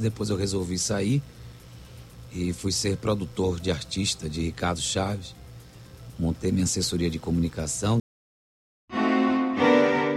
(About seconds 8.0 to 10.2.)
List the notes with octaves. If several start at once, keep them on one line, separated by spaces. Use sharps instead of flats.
A3 C4 D#4 F4 F#4
D3 B3 D4 G4 A#4